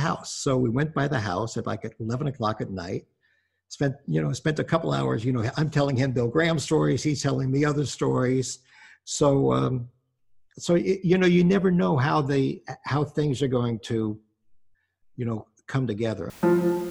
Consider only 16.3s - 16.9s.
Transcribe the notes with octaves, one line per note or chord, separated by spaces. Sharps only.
F3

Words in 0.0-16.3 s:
house? So we went by the house at like at eleven o'clock at night. Spent you know spent a couple hours. You know, I'm telling him Bill Graham stories. He's telling me other stories so, um, so you know, you never know how they how things are going to, you know, come together.